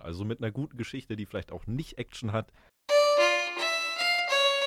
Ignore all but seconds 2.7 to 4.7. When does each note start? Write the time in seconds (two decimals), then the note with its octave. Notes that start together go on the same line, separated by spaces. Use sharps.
2.89 D5
3.19 F4
3.58 E5
3.98 F5
4.29 C#5